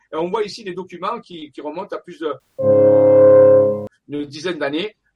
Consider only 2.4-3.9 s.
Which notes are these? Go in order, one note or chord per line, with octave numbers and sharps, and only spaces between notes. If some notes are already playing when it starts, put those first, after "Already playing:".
G#2 C#3 C5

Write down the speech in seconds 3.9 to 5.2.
d'une dizaine d'années